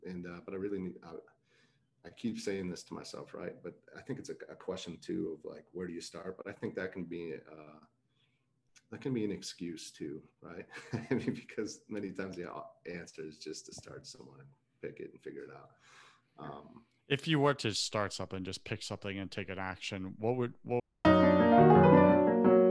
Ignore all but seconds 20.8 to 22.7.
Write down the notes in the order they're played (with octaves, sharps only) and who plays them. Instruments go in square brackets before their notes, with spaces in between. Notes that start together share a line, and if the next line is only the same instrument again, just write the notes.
[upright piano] F#2 [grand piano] D#4
[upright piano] D4
A#3
[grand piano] F4
[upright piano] D#3 [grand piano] F#4
[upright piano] F#2 [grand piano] G#4
[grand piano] B4
[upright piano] D4 [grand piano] D5
[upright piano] F#3
A#3
F#3